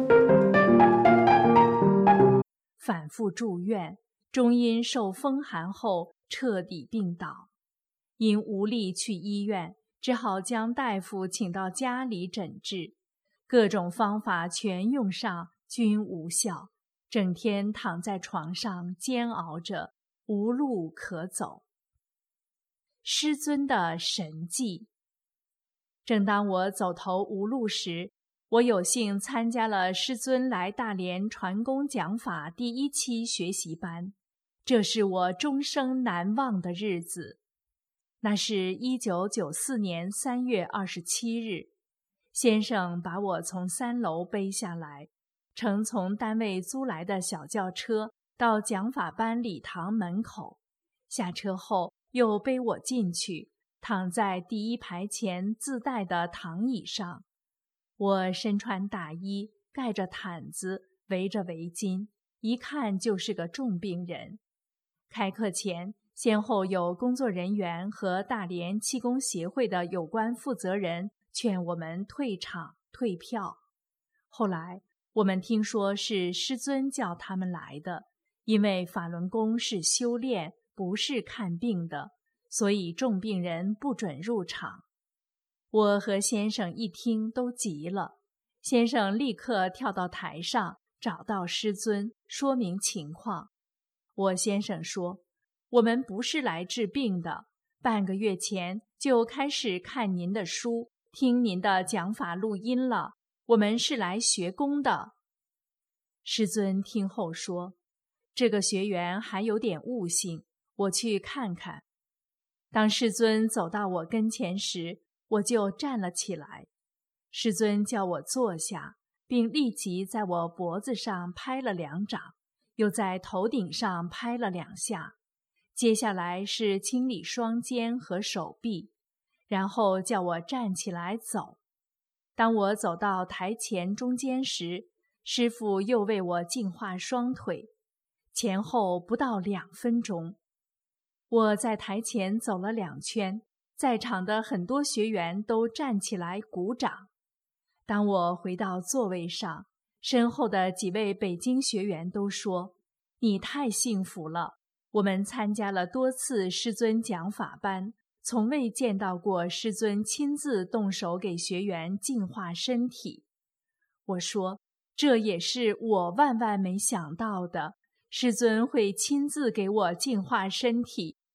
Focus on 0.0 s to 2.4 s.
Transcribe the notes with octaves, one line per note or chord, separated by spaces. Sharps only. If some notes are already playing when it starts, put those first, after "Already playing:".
Already playing: C4
A#4
G3 C5
D5
A#2
G#5
A#2 F5
G5
G#5
A#3
A#5
G3
G#5
C3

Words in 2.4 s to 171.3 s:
反复住院。终因受风寒后彻底病倒，因无力去医院，只好将大夫请到家里诊治，各种方法全用上均无效，整天躺在床上煎熬着，无路可走。师尊的神迹。正当我走投无路时，我有幸参加了师尊来大连传功讲法第一期学习班。这是我终生难忘的日子。那是一九九四年三月二十七日，先生把我从三楼背下来，乘从单位租来的小轿车到讲法班礼堂门口。下车后又背我进去，躺在第一排前自带的躺椅上。我身穿大衣，盖着毯子，围着围巾，一看就是个重病人。开课前，先后有工作人员和大连气功协会的有关负责人劝我们退场退票。后来我们听说是师尊叫他们来的，因为法轮功是修炼，不是看病的，所以重病人不准入场。我和先生一听都急了，先生立刻跳到台上，找到师尊，说明情况。我先生说：“我们不是来治病的，半个月前就开始看您的书，听您的讲法录音了。我们是来学功的。”师尊听后说：“这个学员还有点悟性，我去看看。”当师尊走到我跟前时，我就站了起来。师尊叫我坐下，并立即在我脖子上拍了两掌。又在头顶上拍了两下，接下来是清理双肩和手臂，然后叫我站起来走。当我走到台前中间时，师傅又为我净化双腿，前后不到两分钟。我在台前走了两圈，在场的很多学员都站起来鼓掌。当我回到座位上。身后的几位北京学员都说：“你太幸福了。我们参加了多次师尊讲法班，从未见到过师尊亲自动手给学员净化身体。”我说：“这也是我万万没想到的，师尊会亲自给我净化身体，